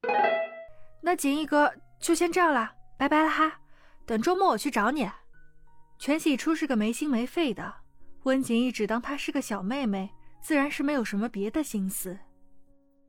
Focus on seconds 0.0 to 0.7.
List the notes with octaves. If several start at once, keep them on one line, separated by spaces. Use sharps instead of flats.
B4
G#5
D#5
G4
E5